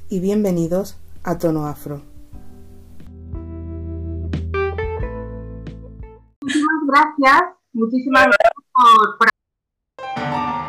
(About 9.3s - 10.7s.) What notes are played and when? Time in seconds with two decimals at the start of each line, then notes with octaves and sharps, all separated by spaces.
9.99 C5 G5
10.16 E2 G#2 D3
10.32 A5 A#5 D6
10.47 D#2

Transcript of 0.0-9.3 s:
y bienvenidos a Tono Afro. Gracias, muchísimas gracias por,